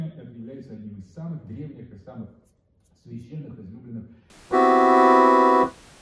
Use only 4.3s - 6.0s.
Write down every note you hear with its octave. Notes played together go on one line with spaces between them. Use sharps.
B3 C4 E4 F#4 G4 B4